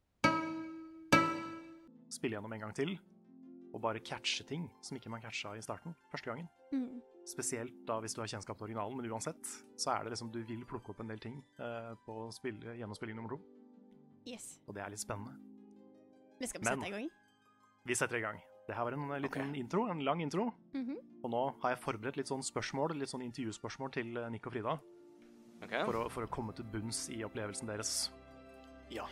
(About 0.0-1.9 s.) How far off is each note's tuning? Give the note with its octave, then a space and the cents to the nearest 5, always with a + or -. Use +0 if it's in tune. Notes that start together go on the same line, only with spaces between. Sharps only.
E4 -40
E4 -5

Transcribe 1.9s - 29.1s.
Spille gjennom en gang til. Og bare catche ting som ikke man catcha i starten. Første gangen. Mm. Spesielt da hvis du har kjennskap til originalen, men uansett så er det liksom du vil plukke opp en del ting eh, på spill, gjennomspilling nummer to. Yes. Og det er litt spennende. Vi skal Men- sette i gang. Vi setter i gang. Det her var en liten liten intro, en lang intro. Mhm. Og nå har jeg forberedt litt sånn spørsmål, litt sånn intervjuspørsmål til eh, Nick og Frida. Okay. For å, for å komme til bunns i opplevelsen deres. Ja.